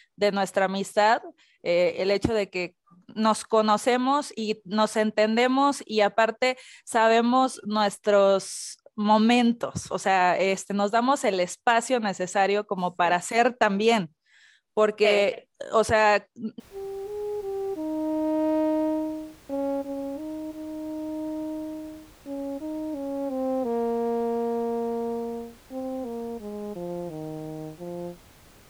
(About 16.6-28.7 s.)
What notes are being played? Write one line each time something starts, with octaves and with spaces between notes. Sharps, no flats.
G4
G#4
G4
D#4
C#4
C#4
D#4
D#4
C#4
D#4
C#4
C4
A#3
C4
A#3
G#3
F3
D#3
F3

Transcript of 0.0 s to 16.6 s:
de nuestra amistad, eh, el hecho de que nos conocemos y nos entendemos y aparte sabemos nuestros momentos, o sea, este, nos damos el espacio necesario como para ser también, porque, o sea,